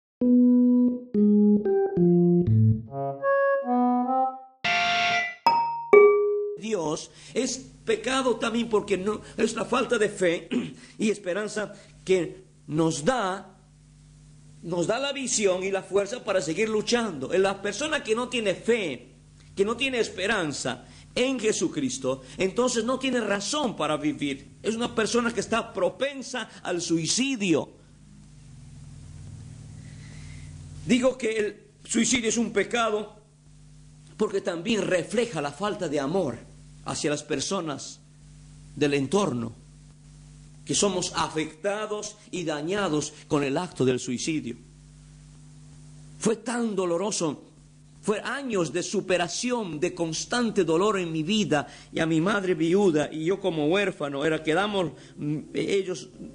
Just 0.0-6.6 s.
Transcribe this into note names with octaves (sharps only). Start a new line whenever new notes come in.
B3
G#3
G4
F3
A2
C#3
C#5
B3
C4
A3 G4 F5
A#5
G#4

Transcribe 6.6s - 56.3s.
Dios. Es pecado también porque no, es la falta de fe y esperanza que nos da nos da la visión y la fuerza para seguir luchando. La persona que no tiene fe, que no tiene esperanza, en Jesucristo, entonces no tiene razón para vivir. Es una persona que está propensa al suicidio. Digo que el suicidio es un pecado porque también refleja la falta de amor hacia las personas del entorno. que somos afectados y dañados con el acto del suicidio. Fue tan doloroso, fue años de superación, de constante dolor en mi vida y a mi madre viuda y yo como huérfano, era quedamos mm, ellos